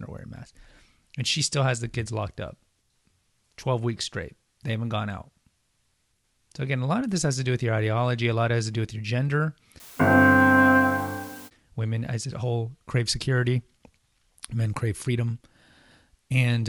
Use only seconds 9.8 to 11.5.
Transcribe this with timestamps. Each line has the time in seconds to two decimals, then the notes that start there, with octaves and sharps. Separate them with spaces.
10.00 G1 C4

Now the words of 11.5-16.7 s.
Women, as a whole, crave security, men crave freedom. And